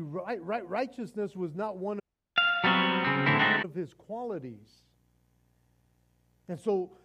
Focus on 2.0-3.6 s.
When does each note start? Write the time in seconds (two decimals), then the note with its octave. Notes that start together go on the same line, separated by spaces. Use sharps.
2.38 F5
2.64 F#3 G3 B3 C4 F#4
3.05 C#3 C4
3.26 A2 D3 E3 C4 E4
3.39 G#3 A3 C4 D#4 F#4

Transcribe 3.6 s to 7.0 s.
of his qualities. And so